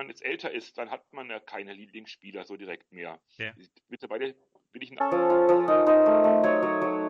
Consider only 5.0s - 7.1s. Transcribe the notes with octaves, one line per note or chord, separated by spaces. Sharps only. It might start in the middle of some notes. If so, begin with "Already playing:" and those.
Already playing: C#4 A4
F3
F4
F3
D#4 A#4
D#4 C5
A3
A3
F#3 C#5
F#3
F#3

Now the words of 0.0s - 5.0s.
man jetzt älter ist, dann hat man ja keine Lieblingsspieler so direkt mehr. Ja. Mittlerweile bin ich ein